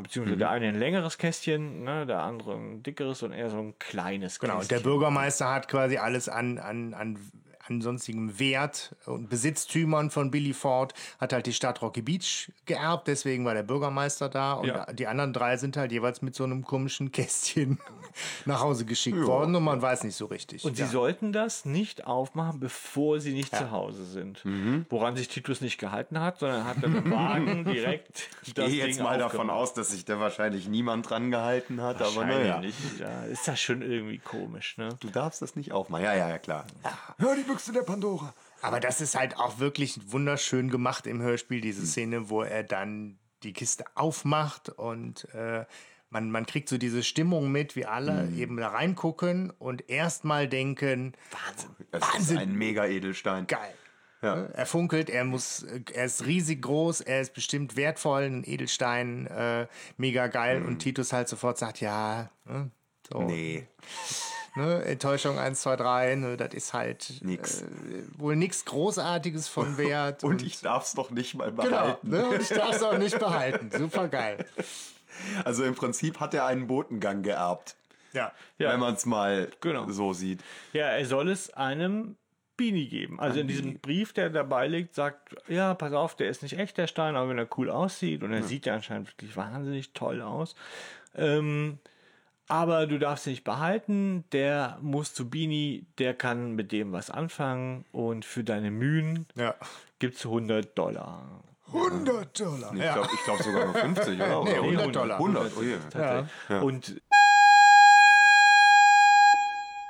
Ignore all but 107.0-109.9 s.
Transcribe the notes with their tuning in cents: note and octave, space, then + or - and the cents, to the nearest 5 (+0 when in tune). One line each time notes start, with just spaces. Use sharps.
G#5 -25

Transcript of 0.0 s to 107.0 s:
Mhm. beziehungsweise der eine ein längeres Kästchen, ne, der andere ein dickeres und er so ein kleines Genau, und der Kästchen. Bürgermeister hat quasi alles an, an, an, an sonstigem Wert und Besitztümern von Billy Ford, hat halt die Stadt Rocky Beach geerbt, deswegen war der Bürgermeister da und Ja. die anderen drei sind halt jeweils mit so einem komischen Kästchen nach Hause geschickt worden und man weiß nicht so richtig. Und sie ja. sollten das nicht aufmachen, bevor sie nicht zu Hause sind. Mhm. Woran sich Titus nicht gehalten hat, sondern hat dann im Wagen direkt Ich gehe jetzt mal davon aus, dass sich da wahrscheinlich niemand dran gehalten hat, aber naja. nicht. Ja, ist das schon irgendwie komisch, ne? Du darfst das nicht aufmachen. Ja, ja, ja, klar. Hör die Büchse der Pandora. Aber das ist halt auch wirklich wunderschön gemacht im Hörspiel, diese Szene, wo er dann die Kiste aufmacht und äh, man, man kriegt so diese Stimmung mit, wie alle eben da reingucken und erstmal denken, Das Wahnsinn. ist ein mega Edelstein. geil. Ja. Er funkelt, er muss, er ist riesig groß, er ist bestimmt wertvoll, ein Edelstein, äh, mega geil. Und Titus halt sofort sagt, ja, ne, so, Nee. ne, Enttäuschung 1, 2, 3, ne, das ist halt Nix. Äh, wohl nichts Großartiges von Wert. Und ich darf es doch nicht mal Genau, behalten. ne, und ich darf es auch nicht behalten. Super geil. Also im Prinzip hat er einen Botengang geerbt. Ja. Ja. Wenn man es mal Genau. so sieht. Ja, er soll es einem Bini geben. Also in diesem Brief, der dabei liegt, sagt, ja, pass auf, der ist nicht echt, der Stein, aber wenn er cool aussieht, und er sieht ja anscheinend wirklich wahnsinnig toll aus, ähm, aber du darfst ihn nicht behalten, der muss zu Bini, der kann mit dem was anfangen und für deine Mühen Ja. gibt's 100 Dollar. 100 Dollar. Ich Ja. glaube ich glaub sogar nur 50, oder? Nee, Oder 100 Dollar. 100, oh je. Tatsächlich. Und